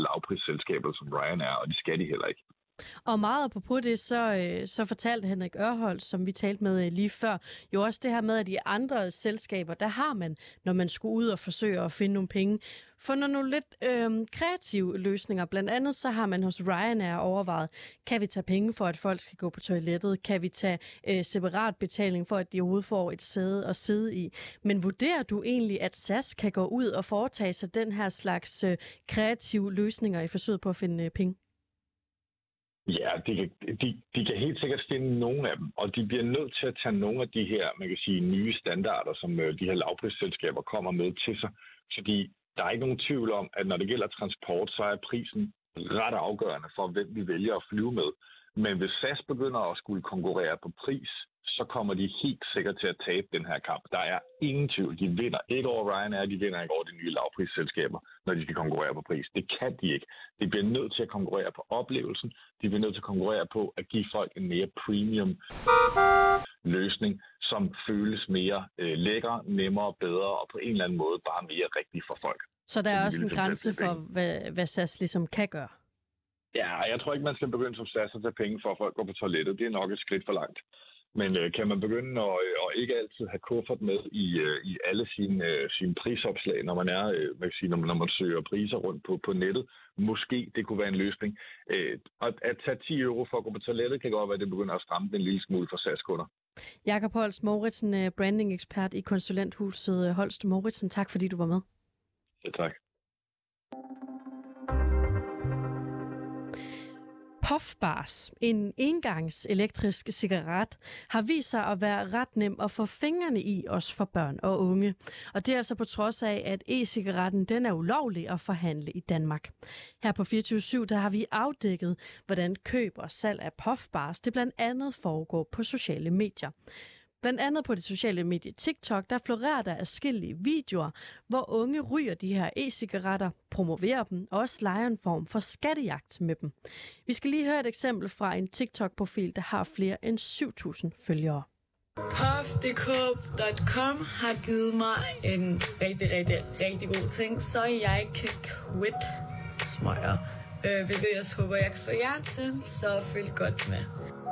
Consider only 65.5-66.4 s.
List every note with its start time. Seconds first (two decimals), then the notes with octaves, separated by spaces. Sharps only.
65.67 A#4 B4 D6 D#6
65.96 G4 F5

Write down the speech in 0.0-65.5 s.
lavprisselskaber som Ryanair, og det skal de heller ikke. Og meget på det, så, øh, så fortalte Henrik Ørhold, som vi talte med øh, lige før, jo også det her med, at i andre selskaber, der har man, når man skulle ud og forsøge at finde nogle penge, fundet nogle lidt øh, kreative løsninger. Blandt andet så har man hos Ryanair overvejet, kan vi tage penge for, at folk skal gå på toilettet? Kan vi tage øh, separat betaling for, at de overhovedet får et sæde at sidde i? Men vurderer du egentlig, at SAS kan gå ud og foretage sig den her slags øh, kreative løsninger i forsøget på at finde øh, penge? Ja, de kan, de, de kan helt sikkert finde nogle af dem, og de bliver nødt til at tage nogle af de her, man kan sige, nye standarder, som øh, de her lavprisselskaber kommer med til sig. Fordi der er ikke nogen tvivl om, at når det gælder transport, så er prisen ret afgørende for, hvem vi vælger at flyve med. Men hvis SAS begynder at skulle konkurrere på pris, så kommer de helt sikkert til at tabe den her kamp. Der er ingen tvivl. De vinder ikke over Ryanair, de vinder ikke over de nye lavprisselskaber, når de skal konkurrere på pris. Det kan de ikke. De bliver nødt til at konkurrere på oplevelsen. De bliver nødt til at konkurrere på at give folk en mere premium